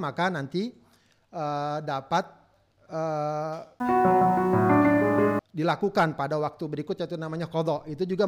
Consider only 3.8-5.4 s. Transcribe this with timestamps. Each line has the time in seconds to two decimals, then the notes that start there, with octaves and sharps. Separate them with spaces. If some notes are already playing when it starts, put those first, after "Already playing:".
Already playing: B3
3.89 F#4
4.05 F#3
4.21 F#3
4.37 F#4
4.53 A2
4.69 D4
4.85 D4
5.01 G#3
5.18 G#3